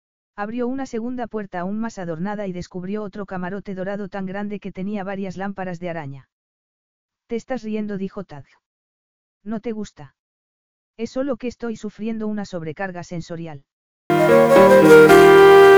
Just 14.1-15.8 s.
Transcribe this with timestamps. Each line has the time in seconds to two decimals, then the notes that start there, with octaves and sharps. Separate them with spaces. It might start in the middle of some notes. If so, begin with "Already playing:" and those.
Already playing: D#3 G3 F4
14.18 D#5
14.29 A#3 C#5
14.49 C#5
14.56 G3
14.69 C5
14.82 D#3 C5
14.88 A#4
15.08 F4 G4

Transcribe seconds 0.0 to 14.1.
Abrió una segunda puerta aún más adornada y descubrió otro camarote dorado tan grande que tenía varias lámparas de araña. Te estás riendo, dijo Tad. ¿No te gusta? Es solo que estoy sufriendo una sobrecarga sensorial.